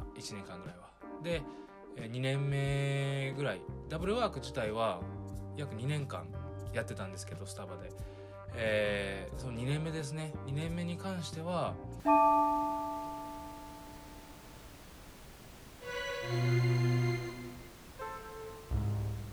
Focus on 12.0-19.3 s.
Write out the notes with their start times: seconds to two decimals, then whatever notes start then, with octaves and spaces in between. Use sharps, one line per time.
12.05 D4 E5 A5 D6 D#7
15.80 B4 C#5 F#6 B6
16.20 B2 F4 C7
17.99 A4 C5
18.70 C2 G#2